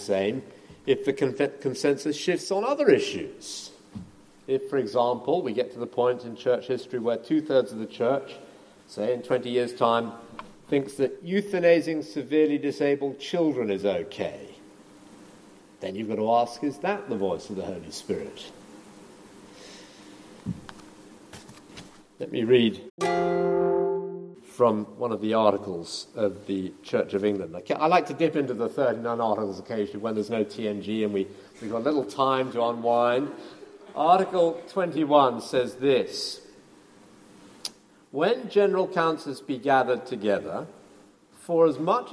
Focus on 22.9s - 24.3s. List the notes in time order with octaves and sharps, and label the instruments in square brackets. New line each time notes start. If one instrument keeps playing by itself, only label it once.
[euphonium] F3 [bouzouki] G4 G#4 F5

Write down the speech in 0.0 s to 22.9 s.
same if the consensus shifts on other issues. If, for example, we get to the point in church history where two thirds of the church say in 20 years' time, thinks that euthanizing severely disabled children is okay, then you've got to ask is that the voice of the Holy Spirit? Let me read